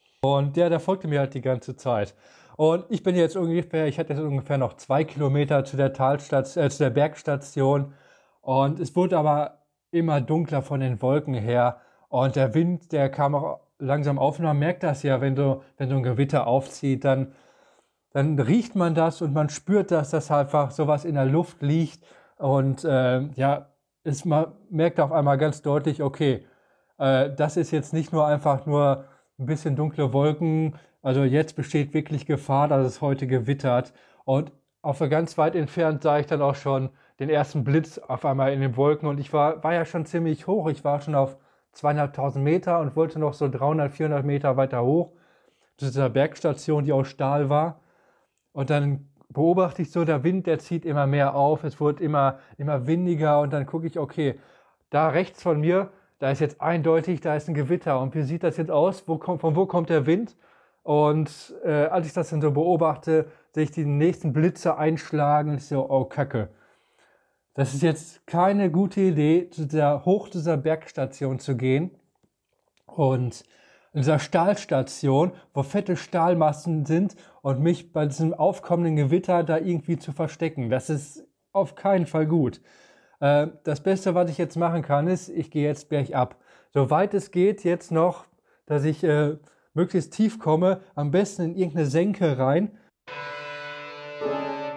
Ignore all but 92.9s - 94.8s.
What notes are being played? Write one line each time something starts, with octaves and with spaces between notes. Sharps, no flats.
D3 B4
C#4 D4 G#4 A4